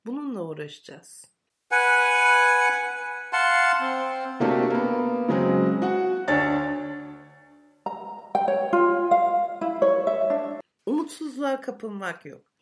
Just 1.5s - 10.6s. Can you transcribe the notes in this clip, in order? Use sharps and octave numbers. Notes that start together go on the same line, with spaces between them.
B4 F#5 G#5
F5 F#5 A5 C6
C4
C3 A3 A#3 D4 F#4 G4
A#3 B3
C#3 F#3 G#3 C4
F#4 F#5
D2 D4 C#5 A6
A#5
G5
C#5
F4
F5
E4
C#5
E5
D4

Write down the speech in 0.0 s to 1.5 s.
Bununla uğraşacağız.